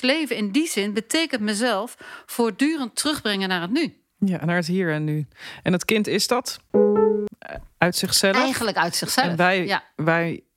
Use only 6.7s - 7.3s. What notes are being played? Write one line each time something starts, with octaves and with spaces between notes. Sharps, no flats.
G#3 B4
A4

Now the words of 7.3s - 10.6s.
eh, uit zichzelf. Eigenlijk uit zichzelf. En wij, ja. wij